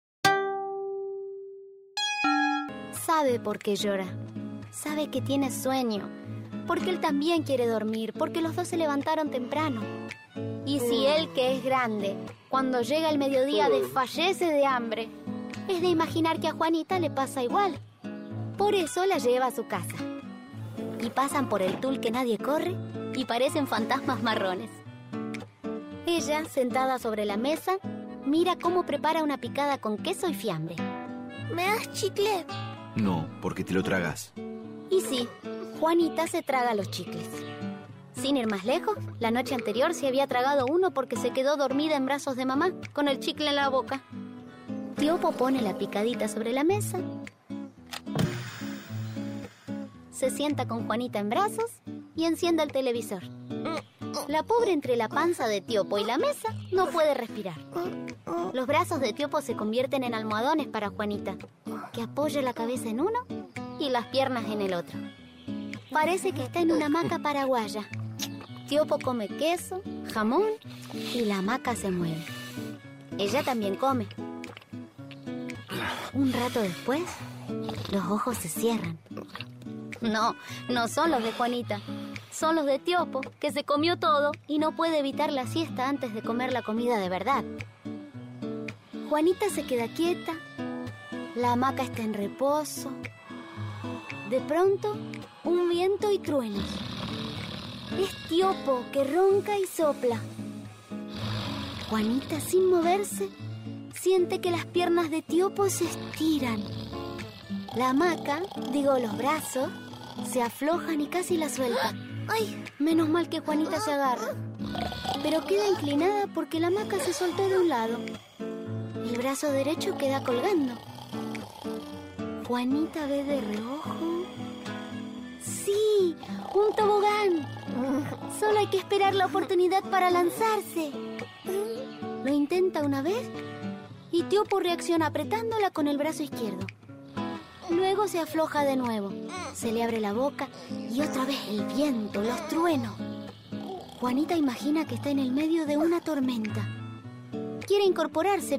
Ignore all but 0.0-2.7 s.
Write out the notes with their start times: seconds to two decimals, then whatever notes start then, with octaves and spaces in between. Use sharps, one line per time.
0.25 G4
1.97 G#5
2.24 D4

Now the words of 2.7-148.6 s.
sabe por qué llora, sabe que tiene sueño, porque él también quiere dormir, porque los dos se levantaron temprano. Y si él, que es grande, cuando llega el mediodía desfallece de hambre, es de imaginar que a Juanita le pasa igual. Por eso la lleva a su casa. Y pasan por el tul que nadie corre y parecen fantasmas marrones. Ella, sentada sobre la mesa, mira cómo prepara una picada con queso y fiambre. ¿Me das chicle? No, porque te lo tragas. Y sí, Juanita se traga los chicles. Sin ir más lejos, la noche anterior se había tragado uno porque se quedó dormida en brazos de mamá, con el chicle en la boca. Tiopo pone la picadita sobre la mesa, se sienta con Juanita en brazos y enciende el televisor. La pobre entre la panza de Tiopo y la mesa no puede respirar. Los brazos de Tiopo se convierten en almohadones para Juanita, que apoya la cabeza en uno y las piernas en el otro. Parece que está en una hamaca paraguaya. Tiopo come queso, jamón y la hamaca se mueve. Ella también come. Un rato después, los ojos se cierran. No, no son los de Juanita. Son los de Tiopo, que se comió todo y no puede evitar la siesta antes de comer la comida de verdad. Juanita se queda quieta. La hamaca está en reposo. De pronto, un viento y truenos. Es Tiopo que ronca y sopla. Juanita, sin moverse, siente que las piernas de Tiopo se estiran. La hamaca, digo los brazos, se aflojan y casi la sueltan. ¡Ay! Menos mal que Juanita se agarra. Pero queda inclinada porque la hamaca se soltó de un lado. El brazo derecho queda colgando. Juanita ve de reojo. ¡Sí! ¡Un tobogán! Solo hay que esperar la oportunidad para lanzarse. Lo intenta una vez y Tiopo reacciona apretándola con el brazo izquierdo. Luego se afloja de nuevo. Se le abre la boca y otra vez el viento, los truenos. Juanita imagina que está en el medio de una tormenta. Quiere incorporarse,